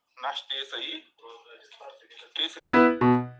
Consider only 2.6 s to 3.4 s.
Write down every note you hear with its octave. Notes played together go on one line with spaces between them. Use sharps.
B3 E4 B4
B2